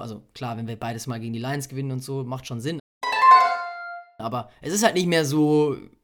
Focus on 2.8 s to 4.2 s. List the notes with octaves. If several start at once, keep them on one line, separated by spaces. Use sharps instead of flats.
B5
A5
C6
F#5
F5